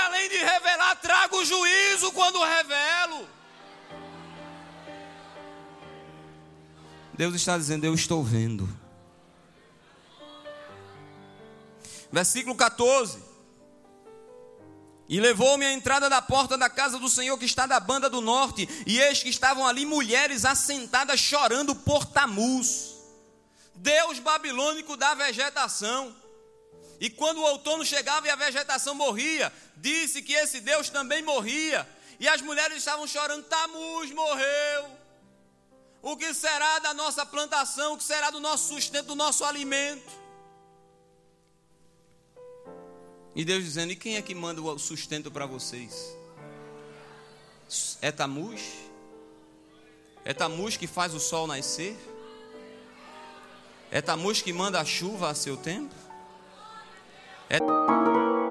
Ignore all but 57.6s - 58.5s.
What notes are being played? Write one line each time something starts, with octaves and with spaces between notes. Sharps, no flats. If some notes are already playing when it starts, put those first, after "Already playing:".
Already playing: A#3 C#4 D#4 G5
D#5
A#3 C#4 E4 C#5
A#4
B4